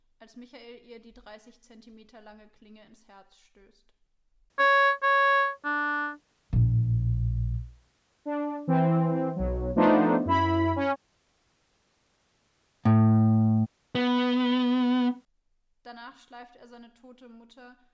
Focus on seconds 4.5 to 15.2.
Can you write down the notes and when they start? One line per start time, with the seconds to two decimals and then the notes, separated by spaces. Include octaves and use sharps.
4.59 C#5
5.02 C#5
5.64 D4
6.53 A#1 A2
8.26 D4
8.67 E3 C4
9.36 B1 F#3
9.76 F3 A3 B3 D4 D#4 C5
10.25 F#2 E4 B5
10.76 C#4
12.85 A2
13.95 B3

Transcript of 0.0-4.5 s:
als Michael ihr die 30 Zentimeter lange Klinge ins Herz stößt.